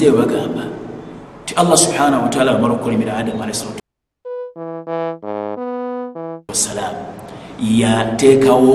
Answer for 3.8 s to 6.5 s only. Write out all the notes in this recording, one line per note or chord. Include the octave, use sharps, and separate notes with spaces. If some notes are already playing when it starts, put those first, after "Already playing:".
B4
E3
E3
G#2
B3
E3